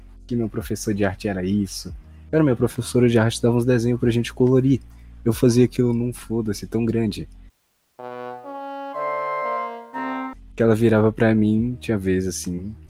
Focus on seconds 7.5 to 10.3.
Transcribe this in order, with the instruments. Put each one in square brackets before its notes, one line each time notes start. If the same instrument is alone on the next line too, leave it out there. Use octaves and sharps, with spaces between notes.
[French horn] B2
C#4
[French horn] D3 [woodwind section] C5 E5 C6 [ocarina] D5
[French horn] A#3
[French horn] D2 [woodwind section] C4 [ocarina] A#5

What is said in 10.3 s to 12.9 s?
que ela virava pra mim, tinha vezes assim.